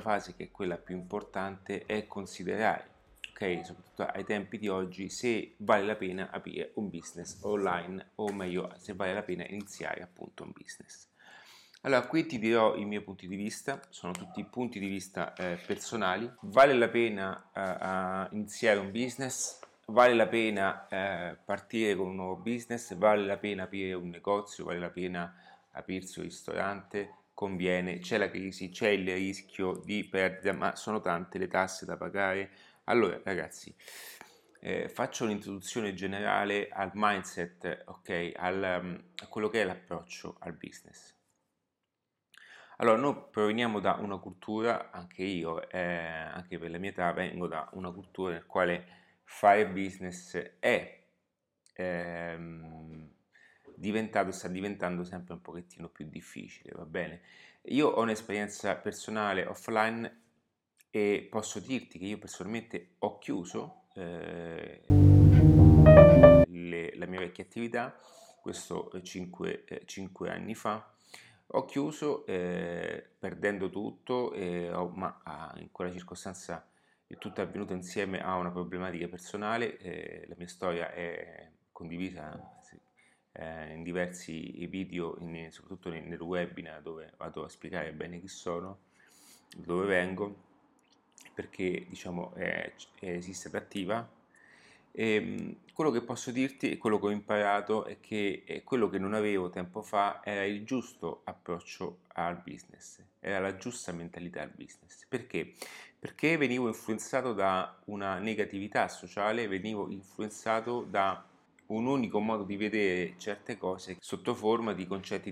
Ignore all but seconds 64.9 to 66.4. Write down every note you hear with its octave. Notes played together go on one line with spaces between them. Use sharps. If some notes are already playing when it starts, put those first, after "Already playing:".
Already playing: G1 G2 D3
G1
D#2
D#3
D#2
D#3
D#5
F3 D5
C3
D5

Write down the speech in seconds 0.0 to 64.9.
fase che è quella più importante è considerare, ok, soprattutto ai tempi di oggi, se vale la pena aprire un business online o meglio, se vale la pena iniziare appunto un business. Allora, qui ti dirò i miei punti di vista, sono tutti punti di vista eh, personali. Vale la pena eh, iniziare un business? Vale la pena eh, partire con un nuovo business? Vale la pena aprire un negozio? Vale la pena aprirsi un ristorante? Conviene? C'è la crisi? C'è il rischio di perdita? Ma sono tante le tasse da pagare? Allora, ragazzi, eh, faccio un'introduzione generale al mindset, ok, al, um, a quello che è l'approccio al business. Allora, noi proveniamo da una cultura, anche io, eh, anche per la mia età, vengo da una cultura nel quale fare business è ehm, diventato, sta diventando sempre un pochettino più difficile, va bene? Io ho un'esperienza personale offline e posso dirti che io personalmente ho chiuso eh,